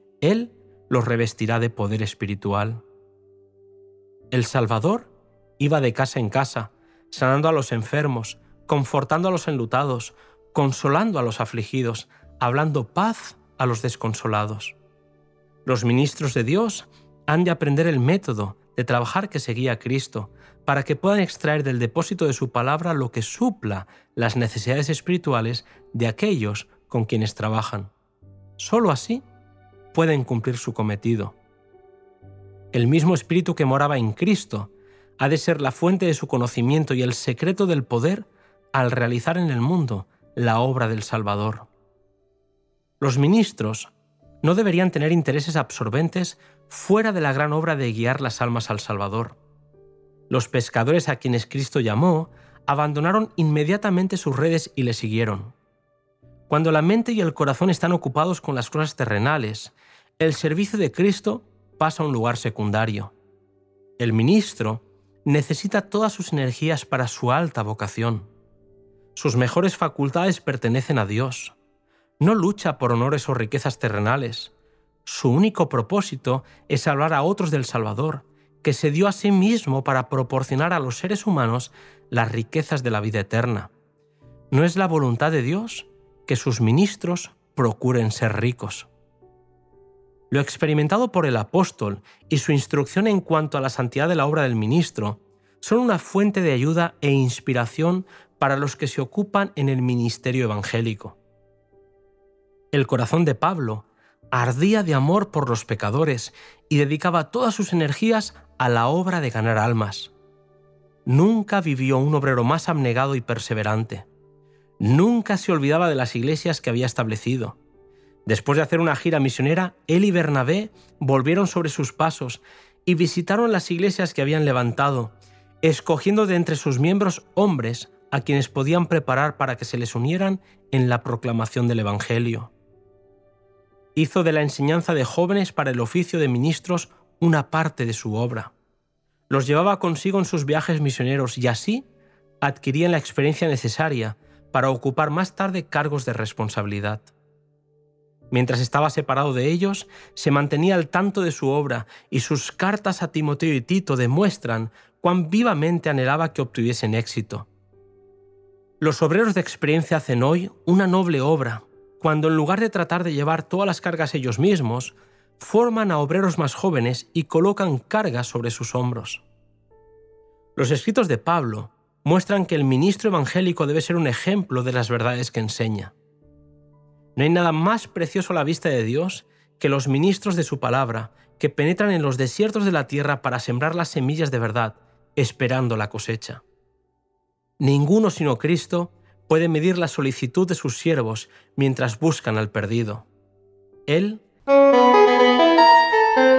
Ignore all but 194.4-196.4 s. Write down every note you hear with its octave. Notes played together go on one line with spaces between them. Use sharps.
C#4
B3
G#4
B3
B3
E4
A#5
A4
C4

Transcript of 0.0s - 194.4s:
Él los revestirá de poder espiritual. El Salvador iba de casa en casa, sanando a los enfermos, confortando a los enlutados, consolando a los afligidos, hablando paz a los desconsolados. Los ministros de Dios han de aprender el método de trabajar que seguía Cristo, para que puedan extraer del depósito de su palabra lo que supla las necesidades espirituales de aquellos con quienes trabajan. Solo así pueden cumplir su cometido. El mismo Espíritu que moraba en Cristo ha de ser la fuente de su conocimiento y el secreto del poder al realizar en el mundo la obra del Salvador. Los ministros no deberían tener intereses absorbentes fuera de la gran obra de guiar las almas al Salvador. Los pescadores a quienes Cristo llamó abandonaron inmediatamente sus redes y le siguieron. Cuando la mente y el corazón están ocupados con las cosas terrenales, el servicio de Cristo pasa a un lugar secundario. El ministro necesita todas sus energías para su alta vocación. Sus mejores facultades pertenecen a Dios. No lucha por honores o riquezas terrenales. Su único propósito es hablar a otros del Salvador, que se dio a sí mismo para proporcionar a los seres humanos las riquezas de la vida eterna. No es la voluntad de Dios que sus ministros procuren ser ricos. Lo experimentado por el apóstol y su instrucción en cuanto a la santidad de la obra del ministro son una fuente de ayuda e inspiración para los que se ocupan en el ministerio evangélico. El corazón de Pablo ardía de amor por los pecadores y dedicaba todas sus energías a la obra de ganar almas. Nunca vivió un obrero más abnegado y perseverante. Nunca se olvidaba de las iglesias que había establecido. Después de hacer una gira misionera, él y Bernabé volvieron sobre sus pasos y visitaron las iglesias que habían levantado, escogiendo de entre sus miembros hombres a quienes podían preparar para que se les unieran en la proclamación del Evangelio. Hizo de la enseñanza de jóvenes para el oficio de ministros una parte de su obra. Los llevaba consigo en sus viajes misioneros y así adquirían la experiencia necesaria para ocupar más tarde cargos de responsabilidad. Mientras estaba separado de ellos, se mantenía al tanto de su obra y sus cartas a Timoteo y Tito demuestran cuán vivamente anhelaba que obtuviesen éxito. Los obreros de experiencia hacen hoy una noble obra, cuando en lugar de tratar de llevar todas las cargas ellos mismos, forman a obreros más jóvenes y colocan cargas sobre sus hombros. Los escritos de Pablo muestran que el ministro evangélico debe ser un ejemplo de las verdades que enseña. No hay nada más precioso a la vista de Dios que los ministros de su palabra, que penetran en los desiertos de la tierra para sembrar las semillas de verdad, esperando la cosecha. Ninguno sino Cristo puede medir la solicitud de sus siervos mientras buscan al perdido. Él